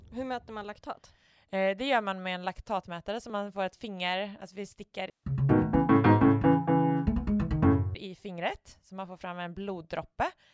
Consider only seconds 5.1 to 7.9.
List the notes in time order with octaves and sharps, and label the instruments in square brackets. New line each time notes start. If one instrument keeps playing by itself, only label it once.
[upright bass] C#3
C#3
[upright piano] B2 D#3 [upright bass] A3
[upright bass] A3
[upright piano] C#3 E3 [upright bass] B3
[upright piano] A2 C#3
G#2 B2
[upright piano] A2 C#3 [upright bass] C#4
[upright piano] C#3 E3 [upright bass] C#4
[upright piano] C#3 E3
[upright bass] A3
B3
G#3
E3
D#3
[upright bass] F#2 [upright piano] A2 C#3